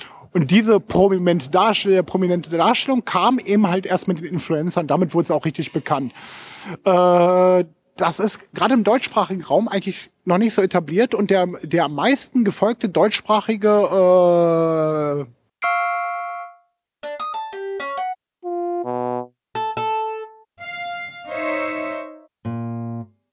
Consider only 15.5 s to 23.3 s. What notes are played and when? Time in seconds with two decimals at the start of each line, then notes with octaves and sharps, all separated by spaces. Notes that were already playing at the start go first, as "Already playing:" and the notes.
15.62 F5 C#6 E6 F6 C7 D7
17.03 D4
17.20 D#6
17.34 A5
17.53 G4
17.80 C#4
17.97 F#5
18.44 F4
18.84 B2
19.55 A4
19.77 A4
20.62 F5
21.29 D#4 C5 C#5 E5
22.45 A#2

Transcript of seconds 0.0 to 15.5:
Und diese prominente Darstellung, prominente Darstellung kam eben halt erst mit den Influencern. Damit wurde es auch richtig bekannt. Äh, das ist gerade im deutschsprachigen Raum eigentlich noch nicht so etabliert und der, der am meisten gefolgte deutschsprachige äh,